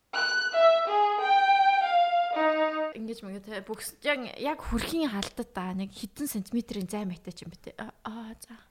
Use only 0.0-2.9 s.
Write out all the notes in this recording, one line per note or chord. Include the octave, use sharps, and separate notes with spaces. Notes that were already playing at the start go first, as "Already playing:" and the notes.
F#6
E5
G#4
G5
F5
D#4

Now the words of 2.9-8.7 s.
ингэж мэгэ тэ бүкс яг яг хүрхийн халдад та нэг хэдэн сантиметрийн зай мэтэй ч юм бэ. Аа за.